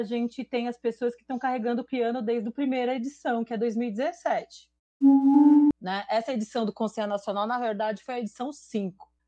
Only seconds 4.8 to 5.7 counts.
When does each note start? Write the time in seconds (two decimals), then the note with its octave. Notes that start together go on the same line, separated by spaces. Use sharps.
5.02 C#4
5.22 C#4
5.34 D4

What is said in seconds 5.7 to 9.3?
Né? Essa edição do Conselho Nacional, na verdade, foi a edição 5.